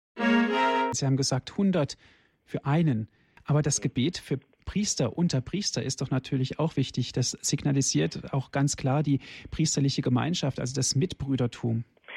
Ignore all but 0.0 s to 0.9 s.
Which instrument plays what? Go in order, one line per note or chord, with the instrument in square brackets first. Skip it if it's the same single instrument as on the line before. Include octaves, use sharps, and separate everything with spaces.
[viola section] G#3 A#3 C#5
C4 G#4 A#4 E5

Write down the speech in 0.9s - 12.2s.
Sie haben gesagt 100 für einen. Aber das Gebet für Priester unter Priester ist doch natürlich auch wichtig. Das signalisiert auch ganz klar die priesterliche Gemeinschaft, also das Mitbrüdertum.